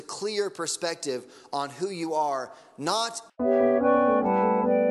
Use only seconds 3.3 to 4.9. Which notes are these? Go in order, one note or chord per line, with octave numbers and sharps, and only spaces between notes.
B3 G4 C#5 E5
B3
C#4 B4 D5 G5 C#6
B3
A3
G3 E4 B4 F#5 A5
A3
B3 B4 D5 G5